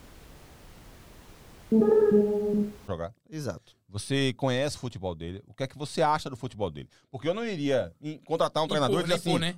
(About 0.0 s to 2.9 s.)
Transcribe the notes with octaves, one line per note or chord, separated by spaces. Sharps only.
A3
G#4
A4
G#4
G#3